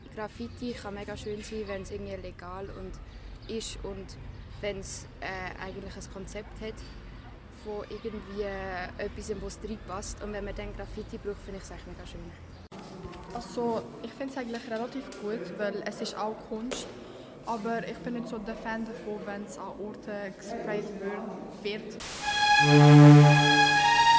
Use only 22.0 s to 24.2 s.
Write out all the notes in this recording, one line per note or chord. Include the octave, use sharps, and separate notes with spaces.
G#5
D3
G#5
A#5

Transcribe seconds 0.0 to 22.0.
Graffiti kann mega schön sein, wenn es irgendwie legal und ist und wenn es äh, eigentlich ein Konzept hat von irgendwie äh, etwas, wo es reinpasst. Und wenn man dann Graffiti braucht, finde ich es eigentlich mega schön. Also ich finde es eigentlich relativ gut, weil es ist auch Kunst. Aber ich bin nicht so der Fan davon, wenn es an Orten gesprayt wird, wird,